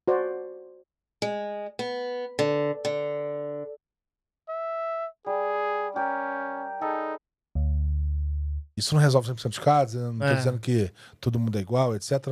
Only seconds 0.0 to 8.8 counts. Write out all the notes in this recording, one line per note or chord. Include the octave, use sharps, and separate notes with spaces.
F#4 C5 D5
G#3
B3
D3
D3
E5
G3 G#4
C#4 G4 A#4
D#4 G#4 A4 B4
D2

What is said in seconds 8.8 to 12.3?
Isso não resolve 100% dos casos, eu não estou É. dizendo que todo mundo é igual, etc.